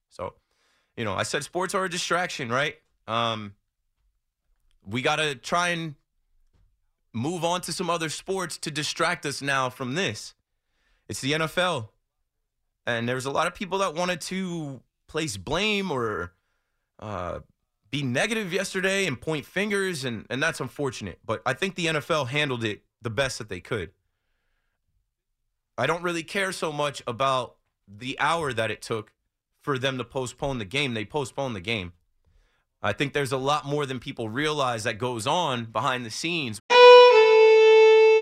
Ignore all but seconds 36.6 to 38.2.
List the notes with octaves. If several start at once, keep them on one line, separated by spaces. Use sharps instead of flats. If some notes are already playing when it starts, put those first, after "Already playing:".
B4
A4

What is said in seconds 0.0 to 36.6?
So, you know, I said sports are a distraction, right? Um, we got to try and move on to some other sports to distract us now from this. It's the NFL. And there was a lot of people that wanted to place blame or uh, be negative yesterday and point fingers, and, and that's unfortunate. But I think the NFL handled it the best that they could. I don't really care so much about the hour that it took for them to postpone the game. They postponed the game. I think there's a lot more than people realize that goes on behind the scenes